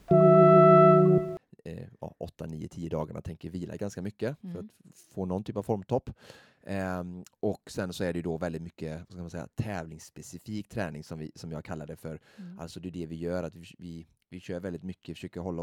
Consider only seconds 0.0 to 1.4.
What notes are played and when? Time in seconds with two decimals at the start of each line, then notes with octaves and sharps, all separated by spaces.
0.11 D#3 F#3 F#4 E5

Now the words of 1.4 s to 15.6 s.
eh, ja, 8, 9, 10 dagarna tänker vila ganska mycket för Mm. att få någon typ av formtopp. Ehm, och sen så är det ju då väldigt mycket vad ska man säga, tävlingsspecifik träning som, vi, som jag kallar det för. Mm. Alltså det är det vi gör, att vi, vi, vi kör väldigt mycket, försöker hålla